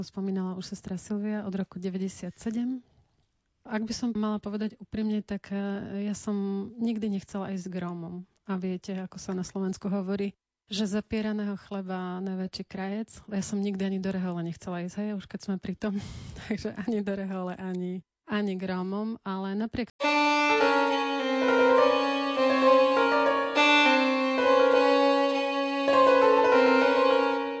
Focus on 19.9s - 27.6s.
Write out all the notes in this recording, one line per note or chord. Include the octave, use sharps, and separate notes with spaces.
D4
A4
C#4 A#4
C#4
C4
B4
A#4
B4
C5
C#4 D5
C4 C5
C#5
C#4 C5
A#4
D5
C#5
D4
C4
B4
C#4 C5
A#4
C#4 B4
C#4
C#5
C5
B4
A4
A4
B4
C4 A#4
A#4
C#4 B4
C5
A#4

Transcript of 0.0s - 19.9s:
spomínala už sestra Silvia, od roku 97. Ak by som mala povedať úprimne, tak e, ja som nikdy nechcela ísť s grómom. A viete, ako sa na Slovensku hovorí, že zapieraného chleba najväčší krajec. Ja som nikdy ani do Rehole nechcela ísť, hej, už keď sme pri tom. Takže ani do Rehole, ani, ani grómom. Ale napriek